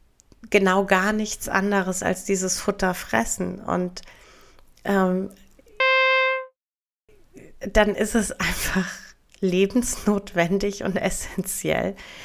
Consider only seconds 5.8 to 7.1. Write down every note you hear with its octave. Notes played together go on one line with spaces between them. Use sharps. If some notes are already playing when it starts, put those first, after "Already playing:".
Already playing: C5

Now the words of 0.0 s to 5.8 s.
genau gar nichts anderes als dieses Futter fressen und ähm,